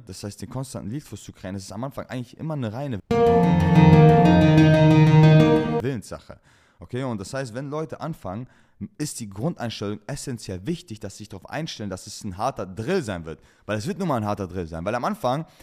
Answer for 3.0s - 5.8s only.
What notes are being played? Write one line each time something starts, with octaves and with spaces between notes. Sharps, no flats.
A#3
F2
D#3
F2
D#3
A#3
F2
D#4
D#3
D#4
D#3
D#3
D#3
D#4
A#3
A#3